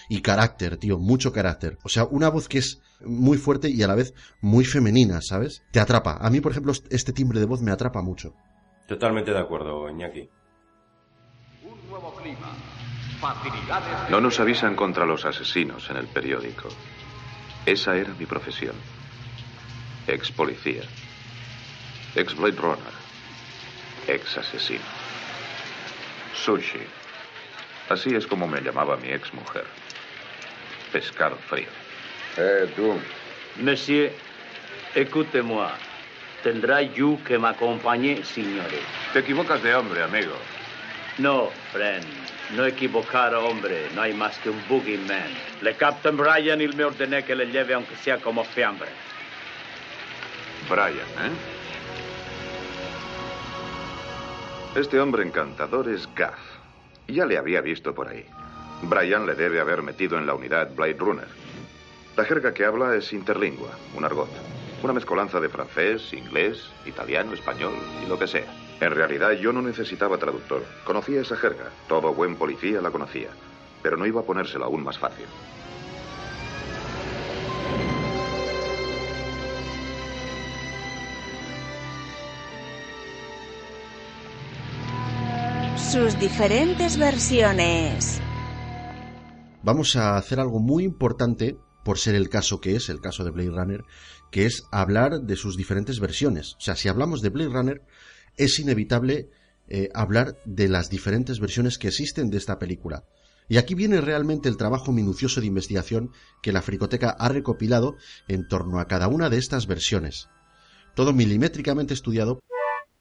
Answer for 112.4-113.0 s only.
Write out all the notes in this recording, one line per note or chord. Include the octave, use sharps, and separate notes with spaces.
B4 D5 A5 C#6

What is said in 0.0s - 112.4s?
y carácter, tío, mucho carácter. O sea, una voz que es muy fuerte y a la vez muy femenina, ¿sabes? Te atrapa. A mí, por ejemplo, este timbre de voz me atrapa mucho. Totalmente de acuerdo, Iñaki. Un nuevo clima. Facilidades. No nos avisan contra los asesinos en el periódico. Esa era mi profesión. Ex policía. Ex Blade Runner. Ex asesino. Sushi. Así es como me llamaba mi ex mujer. Pescado frío. Eh, tú. Monsieur, écoutez-moi. Tendrá you que me acompañe, señores. Te equivocas de hombre, amigo. No, friend. No equivocar, hombre. No hay más que un boogeyman. Le Captain Brian y me ordené que le lleve aunque sea como fiambre. Brian, ¿eh? Este hombre encantador es Gaff. Ya le había visto por ahí. Brian le debe haber metido en la unidad Blade Runner. La jerga que habla es interlingua, un argot. Una mezcolanza de francés, inglés, italiano, español y lo que sea. En realidad yo no necesitaba traductor. Conocía esa jerga. Todo buen policía la conocía. Pero no iba a ponérsela aún más fácil. Sus diferentes versiones. Vamos a hacer algo muy importante por ser el caso que es, el caso de Blade Runner, que es hablar de sus diferentes versiones. O sea, si hablamos de Blade Runner, es inevitable eh, hablar de las diferentes versiones que existen de esta película. Y aquí viene realmente el trabajo minucioso de investigación que la Fricoteca ha recopilado en torno a cada una de estas versiones. Todo milimétricamente estudiado